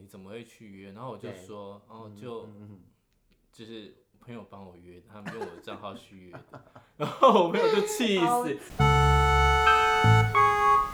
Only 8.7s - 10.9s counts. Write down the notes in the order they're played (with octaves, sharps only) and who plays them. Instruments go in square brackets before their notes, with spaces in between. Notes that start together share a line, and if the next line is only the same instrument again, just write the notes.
[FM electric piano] C#2 [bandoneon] A4 F#5 F#6
[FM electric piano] D#6 E6 G6
A1
[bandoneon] G#4 [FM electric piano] C#6